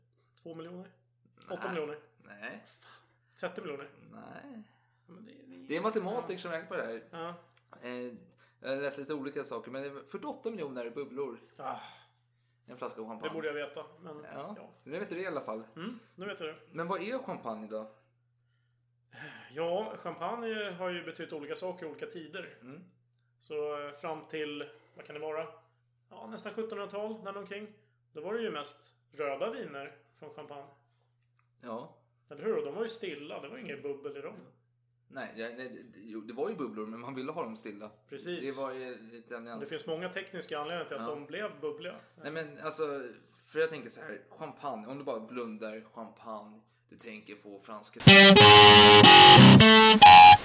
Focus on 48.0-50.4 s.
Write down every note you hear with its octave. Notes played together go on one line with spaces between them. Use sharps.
G3
G#4 C5
F#4 G#4
G2 C3
A3
F#5 G#5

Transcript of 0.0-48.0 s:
Två miljoner? Åtta miljoner? Nej. 30 miljoner? Nej. Det, det, Det är matematiker som räknar på det här. Ja. Eh, Jag läste lite olika saker, men det är 48 miljoner bubblor. Ah, En flaska champagne. det borde jag veta. Men Ja, ja. så nu vet du det i alla fall. Mm, nu vet jag det. Men vad är champagne då? Ja, champagne har ju betytt olika saker i olika tider. Mm. Så eh, fram till, vad kan det vara? Ja, nästan 1700-tal, däromkring. Då var det ju mest röda viner från champagne. Ja. Eller hur? Och de var ju stilla. Det var inget bubbel i dem. Nej, ja, nej det, var ju bubblor, men man ville ha dem stilla. Precis. Det var lite en Det finns många tekniska anledningar till att de blev bubbliga. Nej men alltså, för jag tänker så här, champagne, om du bara blundar champagne, du tänker på franska